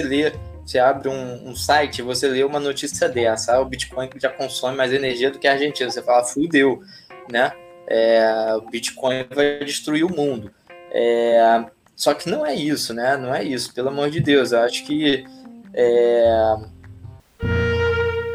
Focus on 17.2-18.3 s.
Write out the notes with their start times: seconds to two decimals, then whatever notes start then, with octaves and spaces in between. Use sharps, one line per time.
17.42 F2 A#2 A#4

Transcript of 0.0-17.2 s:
lê, você abre um, um site você lê uma notícia dessa, ah, o Bitcoin já consome mais energia do que a Argentina. Você fala, fudeu, né? É, o Bitcoin vai destruir o mundo. É, só que não é isso, né? Não é isso, pelo amor de Deus. Eu acho que é,